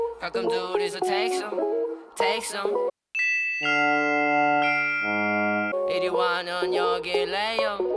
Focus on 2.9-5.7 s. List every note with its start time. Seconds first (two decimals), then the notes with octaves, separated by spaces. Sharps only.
3.15 B6 E7
3.63 D3 F6 C7 F7
4.62 F6 C7 D7
5.03 G#2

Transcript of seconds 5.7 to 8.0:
이리 와, 넌 여기 레이어.